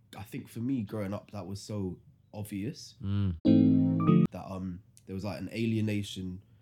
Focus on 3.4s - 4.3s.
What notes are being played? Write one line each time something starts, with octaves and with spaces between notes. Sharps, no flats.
G#2 E3 A3 C4 D#4
D6
D3 F3 A3 D#6